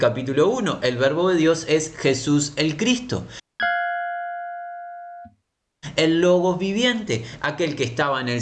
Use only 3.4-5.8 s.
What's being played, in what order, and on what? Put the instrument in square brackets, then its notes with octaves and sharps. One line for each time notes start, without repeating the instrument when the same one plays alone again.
[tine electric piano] F5 F#6 G#6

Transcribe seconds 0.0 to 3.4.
capítulo 1. El verbo de Dios es Jesús el Cristo,